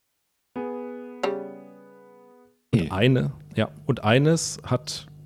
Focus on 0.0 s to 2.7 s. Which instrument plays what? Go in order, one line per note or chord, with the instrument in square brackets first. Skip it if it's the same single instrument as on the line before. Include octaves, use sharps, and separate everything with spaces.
[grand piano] B3 G#4
[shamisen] C#3 G3